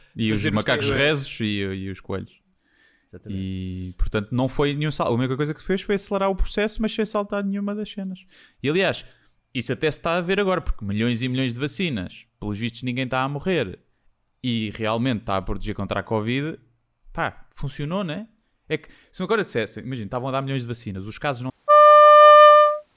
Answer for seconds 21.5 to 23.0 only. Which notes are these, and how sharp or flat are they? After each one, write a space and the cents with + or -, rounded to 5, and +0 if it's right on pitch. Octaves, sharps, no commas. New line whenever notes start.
D5 +30